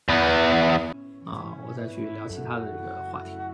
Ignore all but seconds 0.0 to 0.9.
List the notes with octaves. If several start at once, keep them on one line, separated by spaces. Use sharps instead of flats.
E2 B3